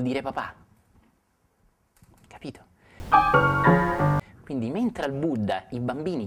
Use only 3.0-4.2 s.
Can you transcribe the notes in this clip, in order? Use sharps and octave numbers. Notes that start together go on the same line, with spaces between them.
G5 G#5 D6 D#6 G6
F#1 B4 C#6 F6
F3 G#4 C#5 B5 A6 A#6
G1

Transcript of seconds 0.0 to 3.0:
dire papà. Capito?